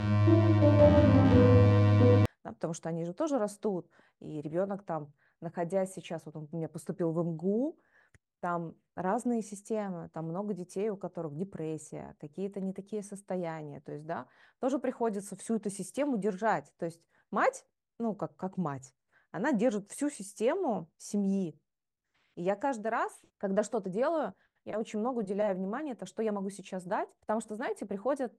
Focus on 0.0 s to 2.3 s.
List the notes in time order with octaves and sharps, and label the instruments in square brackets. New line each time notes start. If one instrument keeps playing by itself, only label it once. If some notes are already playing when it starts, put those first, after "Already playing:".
Already playing: [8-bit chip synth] G#2
[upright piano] E4
[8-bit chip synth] G#2 [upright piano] D4
[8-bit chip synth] F2 [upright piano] D4
[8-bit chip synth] G#2 [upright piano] C4
[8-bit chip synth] F2 [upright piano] C4
[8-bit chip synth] F2
[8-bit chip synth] G#2 [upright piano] B3
[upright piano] B3